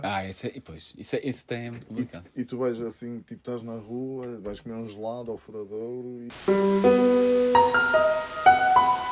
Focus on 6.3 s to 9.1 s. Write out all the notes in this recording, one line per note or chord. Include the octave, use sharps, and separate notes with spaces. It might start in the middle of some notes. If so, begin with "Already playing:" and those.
G3
B3
A#5
F6
D#5
F#5
B5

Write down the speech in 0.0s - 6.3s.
Ah, isso é, e pois, isso, é, isso tem é muito complicado. E tu vais assim, tipo, estás na rua, vais comer um gelado ao furadouro e